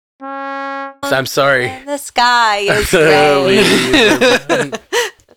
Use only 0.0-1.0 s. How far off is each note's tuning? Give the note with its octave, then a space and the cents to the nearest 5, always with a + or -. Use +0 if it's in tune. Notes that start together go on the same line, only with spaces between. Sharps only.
C#4 -20